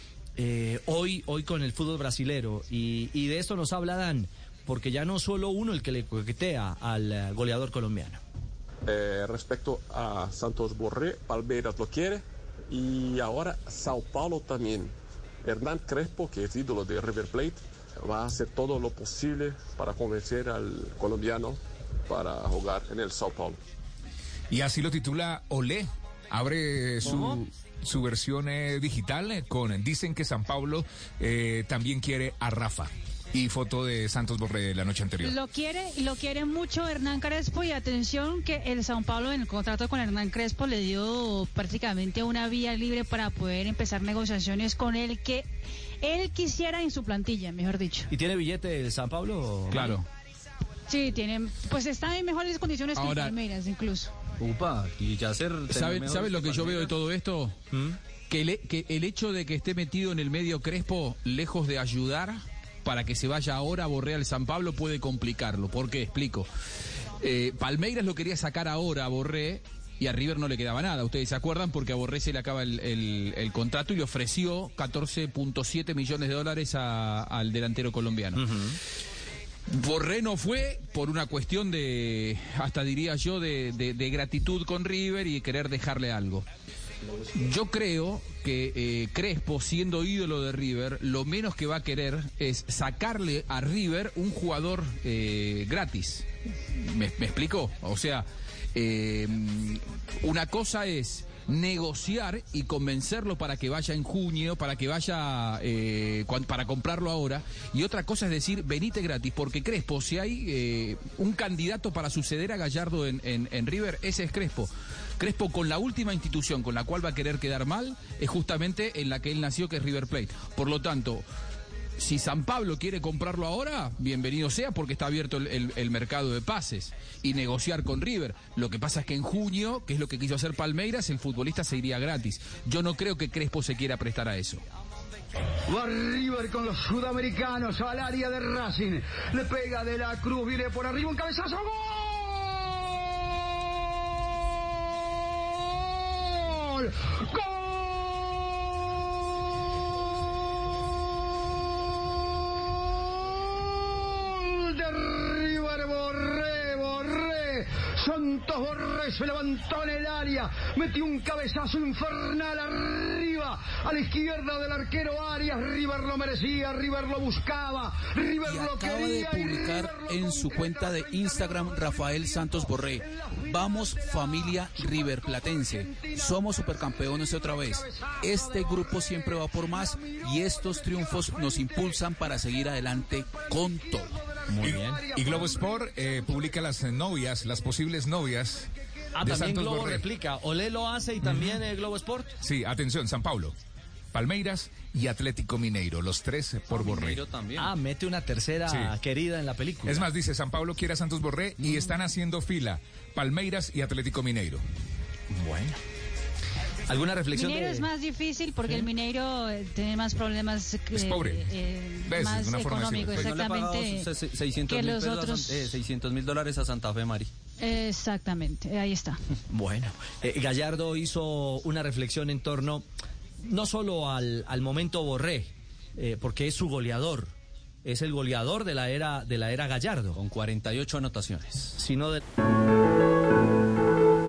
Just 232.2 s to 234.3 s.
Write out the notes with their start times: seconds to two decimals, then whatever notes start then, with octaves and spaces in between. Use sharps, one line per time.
232.38 A2 C#5
232.68 A4
232.84 E3
233.00 C#5
233.24 A4
233.30 A2 B4
233.76 E3 A4
233.87 B4
233.97 A4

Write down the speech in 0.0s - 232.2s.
eh, hoy, hoy con el fútbol brasilero. Y, y de esto nos habla Dan, porque ya no solo uno el que le coquetea al eh, goleador colombiano. Eh, respecto a Santos Borré, Palmeiras lo quiere y ahora Sao Paulo también. Hernán Crespo, que es ídolo de River Plate, va a hacer todo lo posible para convencer al colombiano para jugar en el Sao Paulo. Y así lo titula Olé. Abre su, su versión eh, digital eh, con Dicen que San Pablo eh, también quiere a Rafa. Y foto de Santos Borré la noche anterior. Lo quiere, lo quiere mucho Hernán Crespo y atención que el Sao Paulo en el contrato con Hernán Crespo le dio prácticamente una vía libre para poder empezar negociaciones con él que él quisiera en su plantilla, mejor dicho. ¿Y tiene billete el San Pablo? Claro. Sí, tienen, pues está en mejores condiciones que Ahora- el Palmeiras incluso. Upa, y ya ser. ¿Sabe, sabe lo que yo veo de todo esto? Que, el, que el hecho de que esté metido en el medio Crespo, lejos de ayudar para que se vaya ahora a Borré al San Pablo, puede complicarlo. ¿Por qué? Explico. Eh, Palmeiras lo quería sacar ahora a Borré y a River no le quedaba nada. Ustedes se acuerdan porque a Borré se le acaba el, el- el contrato y le ofreció 14.7 millones de dólares a- al delantero colombiano. Borré no fue por una cuestión de, hasta diría yo, de, de- gratitud con River y querer dejarle algo. Yo creo que eh, Crespo, siendo ídolo de River, lo menos que va a querer es sacarle a River un jugador eh, gratis. ¿Me, me explico? O sea, eh, una cosa es negociar y convencerlo para que vaya en junio, para que vaya eh, para comprarlo ahora, y otra cosa es decir, venite gratis, porque Crespo, si hay eh, un candidato para suceder a Gallardo en, en- en River, ese es Crespo. Crespo con la última institución con la cual va a querer quedar mal es justamente en la que él nació, que es River Plate. Por lo tanto, si San Pablo quiere comprarlo ahora, bienvenido sea porque está abierto el, el- mercado de pases y negociar con River. Lo que pasa es que en junio, que es lo que quiso hacer Palmeiras, el futbolista se iría gratis. Yo no creo que Crespo se quiera prestar a eso. Va River con los sudamericanos al área de Racing. Le pega de la cruz, viene por arriba un cabezazo. ¡Gol! ¡Gol de River Borré! Borré Santos Borré se levantó en el área, metió un cabezazo infernal arriba, a la izquierda del arquero Arias. River lo merecía, River lo buscaba, River Y lo acaba de quería. y publicar en su cuenta de Instagram Rafael Santos Borré. Vamos familia River Platense. Somos supercampeones otra vez. Este grupo siempre va por más y estos triunfos nos impulsan para seguir adelante con todo. Muy bien. Y Globo Sport eh, publica las novias, las posibles novias Ah, de también Santos Globo Borré. replica. Olé lo hace y también el Globo Sport. Sí, atención, San Paulo, Palmeiras y Atlético Mineiro, los tres por Borré. Ah, mete una tercera Sí. querida en la película. Es más, dice, San Paulo quiere a Santos Borré y están haciendo fila Palmeiras y Atlético Mineiro. Bueno. ¿Alguna reflexión Mineiro de- es más difícil porque el Mineiro eh, tiene más problemas que, Es pobre. eh, ¿Ves? más una decirlo. Pues no exactamente. se- 600 que mil los pesos a otros- San- eh, 600 mil dólares a Santa Fe, Mari. Exactamente, ahí está. Bueno, eh, Gallardo hizo una reflexión en torno no solo al, al momento Borré, eh, porque es su goleador, es el goleador de la era de la era Gallardo, con 48 anotaciones, sino de